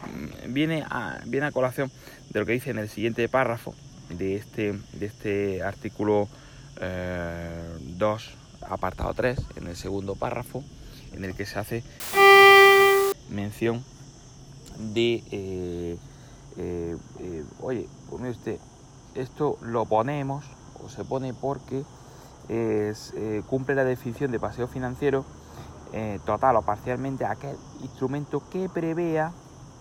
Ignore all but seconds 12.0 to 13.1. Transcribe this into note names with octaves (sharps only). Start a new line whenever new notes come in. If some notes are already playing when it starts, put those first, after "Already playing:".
G4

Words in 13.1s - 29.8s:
mención de, eh, oye, pues usted, esto lo ponemos o se pone porque eh, cumple la definición de paseo financiero eh, total o parcialmente aquel instrumento que prevea